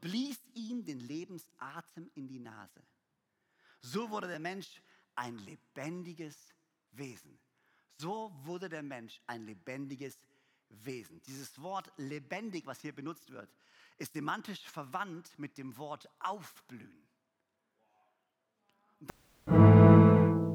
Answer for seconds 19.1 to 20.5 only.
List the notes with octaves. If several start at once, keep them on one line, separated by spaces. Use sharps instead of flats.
G#2 E3 A3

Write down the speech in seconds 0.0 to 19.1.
blies ihm den Lebensatem in die Nase. So wurde der Mensch ein lebendiges Wesen. So wurde der Mensch ein lebendiges Wesen. Dieses Wort lebendig, was hier benutzt wird, ist semantisch verwandt mit dem Wort aufblühen. Und